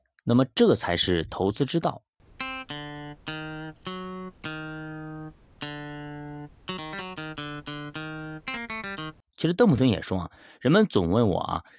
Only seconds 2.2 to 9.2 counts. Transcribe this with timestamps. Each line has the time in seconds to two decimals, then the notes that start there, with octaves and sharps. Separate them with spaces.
2.41 C4
2.70 D3
3.28 D#3
3.87 F#3
4.45 D#3
5.62 D3
6.69 F#3
6.79 D#3
6.93 G3
6.99 F#3
7.18 D#3
7.38 D3
7.67 D3
7.95 D#3
8.48 C4
8.54 A#3
8.70 A3
8.84 G3
8.98 D#3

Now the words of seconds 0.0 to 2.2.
那么这才是投资之道。